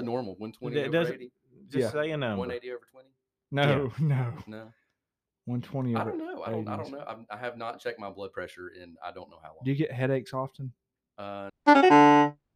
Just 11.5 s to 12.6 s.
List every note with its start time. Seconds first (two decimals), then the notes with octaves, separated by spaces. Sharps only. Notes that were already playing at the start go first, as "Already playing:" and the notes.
11.67 D4
11.75 C#4
11.82 F#4
11.90 D3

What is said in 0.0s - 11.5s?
normal? 120 It over doesn't- 80? Just Yeah. say a number. 180 over 20? No, no. No. 120 I over. don't know. I don't. I don't know. I'm, I have not checked my blood pressure in I don't know how long. Do you get headaches often? uh,